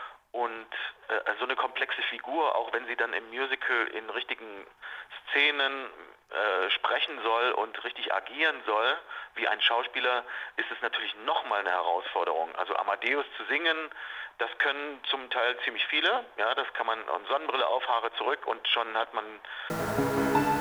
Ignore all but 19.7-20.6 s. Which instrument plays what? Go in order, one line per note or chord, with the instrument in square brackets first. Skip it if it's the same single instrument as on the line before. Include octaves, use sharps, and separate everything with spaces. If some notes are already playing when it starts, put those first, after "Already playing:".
Already playing: [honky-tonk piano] A1 E3
C#2
C#3
C#2
D3 A5